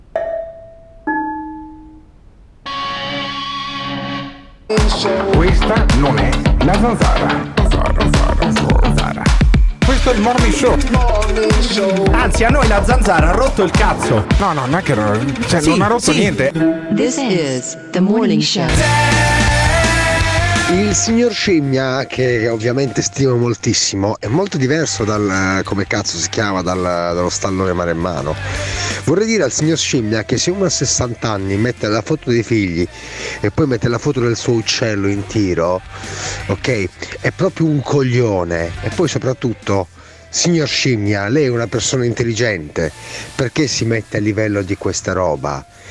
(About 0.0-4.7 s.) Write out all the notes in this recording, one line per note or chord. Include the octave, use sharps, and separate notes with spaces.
E5
D#4
C2 C#4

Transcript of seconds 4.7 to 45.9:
Questa non è la zanzara. Zanzara, zanzara, zanzara. Questo è il morning show. Anzi, a noi la zanzara ha rotto il cazzo. No, no, non è che non, cioè, Sì, non ha rotto sì. niente. This is the morning show. Il signor Scimmia, che ovviamente stimo moltissimo, è molto diverso dal come cazzo si chiama dal- dallo stallone maremmano. Vorrei dire al signor Scimmia che se uno a 60 anni mette la foto dei figli e poi mette la foto del suo uccello in tiro, ok? È proprio un coglione. E poi soprattutto, signor Scimmia, lei è una persona intelligente, perché si mette a livello di questa roba?